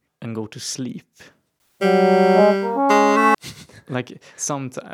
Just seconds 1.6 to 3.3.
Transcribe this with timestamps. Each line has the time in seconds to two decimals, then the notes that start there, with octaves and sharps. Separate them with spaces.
1.82 F#3 G3
2.36 G#3
2.62 A#3
2.76 C#4
2.90 G#3
3.17 A3